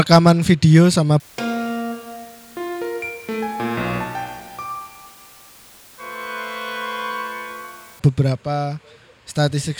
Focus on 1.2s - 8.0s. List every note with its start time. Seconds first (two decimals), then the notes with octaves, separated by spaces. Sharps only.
1.38 A#3
2.57 F4
2.82 A#4
3.02 D7
3.29 A3
3.42 G#5
3.60 A#2
3.77 B1
4.01 A5
4.15 G5
4.59 D6
6.00 A3 F4 B4 C5 C#6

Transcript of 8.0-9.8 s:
beberapa statistik